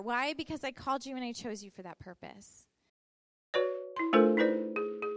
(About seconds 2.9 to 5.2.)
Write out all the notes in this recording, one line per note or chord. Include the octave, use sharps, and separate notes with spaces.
F#4 B4 C#5 D5
E4 C6
A3 D4 F4 A4 A#4 C5
D#4 E4 B4 C5 D5
G#4
G#4